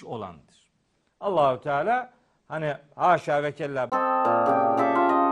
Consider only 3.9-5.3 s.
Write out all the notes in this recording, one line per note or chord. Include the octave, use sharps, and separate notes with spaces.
C4 A4 D#5
A#2
C#3 G4 G5
C#3 A4 E5 D6
F4
D#5